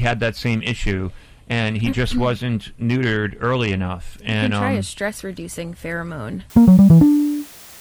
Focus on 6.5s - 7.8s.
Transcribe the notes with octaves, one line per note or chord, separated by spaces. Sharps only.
A#3
F#3
G3
E3
D4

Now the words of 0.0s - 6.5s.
had that same issue. And he just wasn't neutered early enough. You And can try um, a stress reducing pheromone.